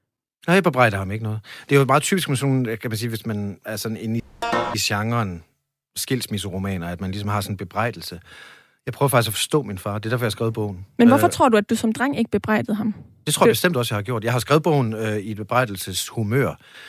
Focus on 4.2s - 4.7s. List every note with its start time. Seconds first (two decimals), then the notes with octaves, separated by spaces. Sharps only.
4.42 A#3
4.52 A#2 C4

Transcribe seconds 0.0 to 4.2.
Nej, jeg bebrejder ham ikke noget. Det er jo meget typisk med sådan, kan man sige, hvis man er sådan inde